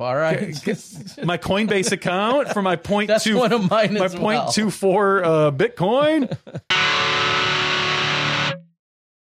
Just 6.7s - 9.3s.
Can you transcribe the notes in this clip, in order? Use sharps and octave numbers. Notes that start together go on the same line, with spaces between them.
D3 F#3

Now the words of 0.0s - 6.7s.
All right, My Coinbase account for my point that's two one of mine my point well. two four uh, Bitcoin,